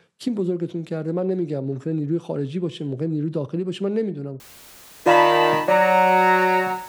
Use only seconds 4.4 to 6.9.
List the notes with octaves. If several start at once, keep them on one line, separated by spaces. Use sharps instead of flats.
D#3 F4 D5 F5 A5 B5
F#3 D5 A#5